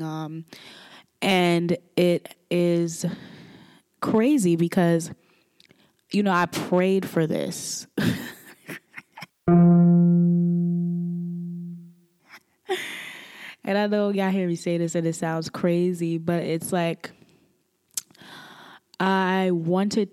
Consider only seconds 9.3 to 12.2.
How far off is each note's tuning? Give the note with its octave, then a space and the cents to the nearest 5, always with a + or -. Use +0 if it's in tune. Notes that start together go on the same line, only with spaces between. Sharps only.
F3 -15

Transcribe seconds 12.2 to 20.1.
and I know y'all hear me say this and it sounds crazy, but it's like, I wanted